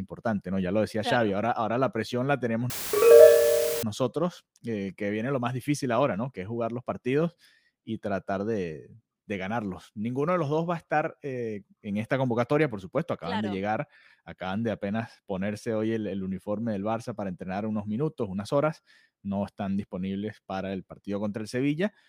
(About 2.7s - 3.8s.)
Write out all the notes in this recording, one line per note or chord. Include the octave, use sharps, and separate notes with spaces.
G#4
A#4
D5
D#5